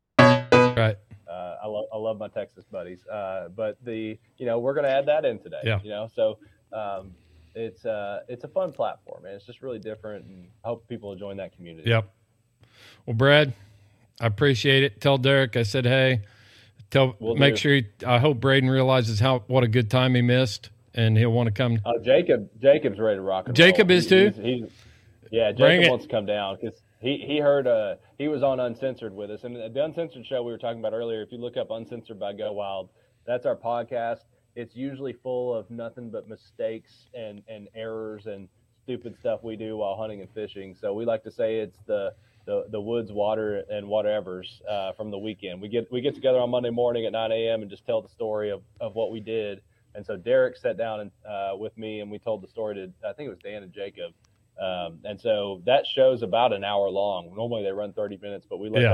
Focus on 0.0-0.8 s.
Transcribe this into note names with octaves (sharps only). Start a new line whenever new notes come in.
B2 C#5
B2 B4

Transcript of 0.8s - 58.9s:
Right. Uh, I love I love my Texas buddies. Uh, but the you know we're gonna add that in today. Yeah. You know so. Um, it's uh it's a fun platform and it's just really different and I hope people will join that community. Yep. Well, Brad, I appreciate it. Tell Derek I said hey. Tell Will make do. sure he, I hope Braden realizes how what a good time he missed, and he'll want to come. Uh, Jacob Jacob's ready to rock and Jacob roll. is too? He's, he's- yeah, Jacob wants to come down because he he heard uh he was on Uncensored with us and the Uncensored show we were talking about earlier. If you look up Uncensored by Go Wild, that's our podcast. It's usually full of nothing but mistakes and and errors and stupid stuff we do while hunting and fishing. So we like to say it's the the, the woods, water, and whatever's uh, from the weekend. We get we get together on Monday morning at 9 a.m. and just tell the story of, of what we did. And so Derek sat down and, uh, with me and we told the story to I think it was Dan and Jacob. Um, and so that show's about an hour long. Normally they run 30 minutes, but we let Yeah.